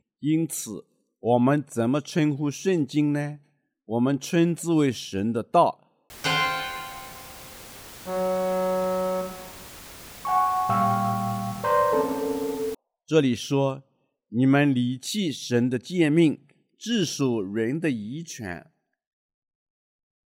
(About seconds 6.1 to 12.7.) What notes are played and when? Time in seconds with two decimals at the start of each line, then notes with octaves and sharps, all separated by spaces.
6.24 F4 C5 F#5 G5
8.06 F#3
10.25 F#5 G#5 C#6
10.69 A#2 G3 F5 G5 C#6 E6
11.64 B4 C5 D5 A#5 C6 G6
11.92 C4 C#4 A4 A#4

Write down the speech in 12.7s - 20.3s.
这里说，你们离弃神的诫命，自属人的遗传。